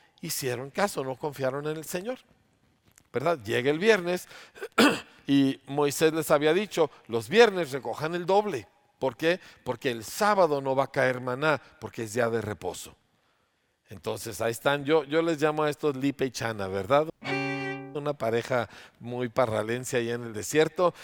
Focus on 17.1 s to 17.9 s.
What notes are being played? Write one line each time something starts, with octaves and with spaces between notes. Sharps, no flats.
C#3 G4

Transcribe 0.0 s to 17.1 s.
hicieron caso, no confiaron en el Señor. ¿Verdad? Llega el viernes y Moisés les había dicho, los viernes recojan el doble. ¿Por qué? Porque el sábado no va a caer maná, porque es día de reposo. Entonces ahí están, yo, yo les llamo a estos Lipe y Chana, ¿verdad?